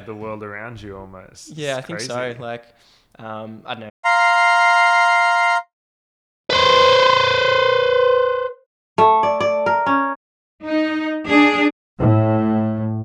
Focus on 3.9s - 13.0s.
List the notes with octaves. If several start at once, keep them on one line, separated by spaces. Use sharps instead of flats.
F5 A#5 C6
B4 C5
A3
D5
D5
A#4
C#4
D#4
D4 G#4
A2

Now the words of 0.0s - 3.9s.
to the world around you almost. Yeah, It's I think so. crazy. Like, um, I don't know.